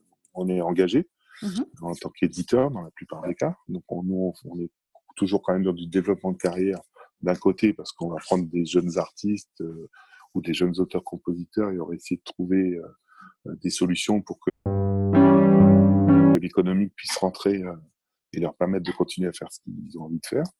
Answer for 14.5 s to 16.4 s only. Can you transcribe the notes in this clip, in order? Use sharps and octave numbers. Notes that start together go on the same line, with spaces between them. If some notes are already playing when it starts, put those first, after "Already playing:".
G2
E3 G3 C#4
G2
E3 G3 C#4